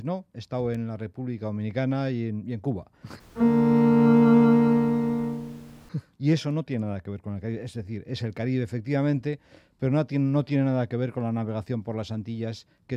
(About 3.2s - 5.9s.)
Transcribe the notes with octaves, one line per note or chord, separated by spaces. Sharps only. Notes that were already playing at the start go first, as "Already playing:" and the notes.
D3 A#3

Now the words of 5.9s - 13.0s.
Y eso no tiene nada que ver con el Caribe. Es decir, es el Caribe efectivamente, pero no tiene, no tiene nada que ver con la navegación por las Antillas, que